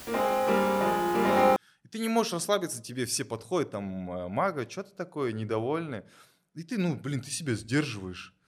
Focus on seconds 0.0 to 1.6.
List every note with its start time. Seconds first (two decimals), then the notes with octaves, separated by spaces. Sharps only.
0.07 A#3
0.14 G#3 C4
0.47 G3 A#3
0.80 F3 G#3
1.14 G3 A#3
1.25 G#3 C4
1.36 G#3 C4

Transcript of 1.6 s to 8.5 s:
И ты не можешь расслабиться, тебе все подходят, там, э, мага, что ты такое, недовольны. И ты, ну, блин, ты себя сдерживаешь.